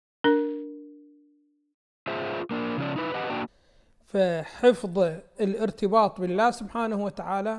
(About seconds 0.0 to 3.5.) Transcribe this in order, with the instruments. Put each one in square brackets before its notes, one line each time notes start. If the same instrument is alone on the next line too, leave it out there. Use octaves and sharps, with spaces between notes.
[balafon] D4 A#4
[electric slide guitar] F4 G#4 C5 E5
A#3 D4
C#3 F3 C#4 D5
D#4 E4 B4
G4 B4 D#5 F#5
A#3 D4 F#4 G5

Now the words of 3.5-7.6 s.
فحفظ الارتباط بالله سبحانه وتعالى